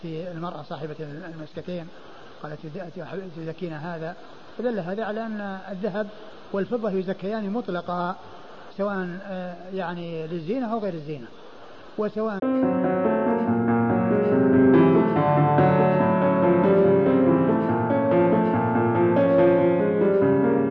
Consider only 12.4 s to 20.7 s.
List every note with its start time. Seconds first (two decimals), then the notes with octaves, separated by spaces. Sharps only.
12.42 C4
12.63 F#3
12.84 F#3
13.05 A3
13.26 A#3
13.47 A#2
13.68 A#2
13.90 F#3
14.10 G#3
14.32 C3
14.53 C3
14.74 E3
14.95 A3
15.16 D3
15.37 D3
15.58 F#3
15.79 A3
16.00 A2
16.22 C#4
16.42 F3
16.64 G3
16.85 C#3
17.06 C4
17.27 E3
17.48 A3
17.69 A#2
17.90 C#4
18.11 F3
18.32 A3
18.53 A#2
18.75 A#2
18.95 F3
19.16 C#4
19.38 F3
19.58 F3
19.79 G#3
20.01 G3
20.21 C#3
20.43 A#3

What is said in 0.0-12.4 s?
المرأة صاحبة المسكتين قالت تزكين هذا. فدل هذا على أن الذهب والفضة يزكيان مطلقا سواء آه، يعني للزينة أو غير الزينة وسواء